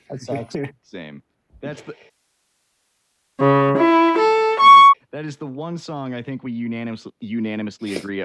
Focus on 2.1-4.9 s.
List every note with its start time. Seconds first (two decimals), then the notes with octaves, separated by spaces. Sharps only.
3.40 C#3
3.77 E4
4.18 A4
4.60 C#6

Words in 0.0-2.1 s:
That sucks. Same. That's the